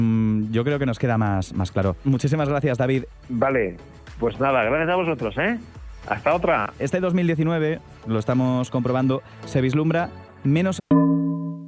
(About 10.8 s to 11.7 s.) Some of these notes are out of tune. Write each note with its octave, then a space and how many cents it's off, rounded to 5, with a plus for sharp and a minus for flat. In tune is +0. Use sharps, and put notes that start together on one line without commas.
E3 +5 C#4 +0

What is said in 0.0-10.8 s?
mm, yo creo que nos queda más, más claro. Muchísimas gracias, David. Vale, pues nada, gracias a vosotros, ¿eh? Hasta otra. Este 2019, lo estamos comprobando, se vislumbra menos